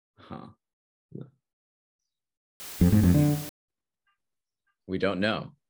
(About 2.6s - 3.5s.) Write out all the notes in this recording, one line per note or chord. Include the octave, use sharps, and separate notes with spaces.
F2
G#2
F2
D3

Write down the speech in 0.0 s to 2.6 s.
Huh. Yeah.